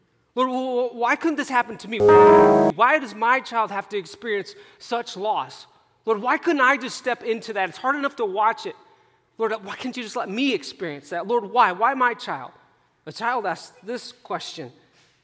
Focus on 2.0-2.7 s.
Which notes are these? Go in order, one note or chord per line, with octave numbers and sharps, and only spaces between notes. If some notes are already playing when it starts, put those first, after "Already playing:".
Already playing: G#2
D#4
F#3
E4
D#3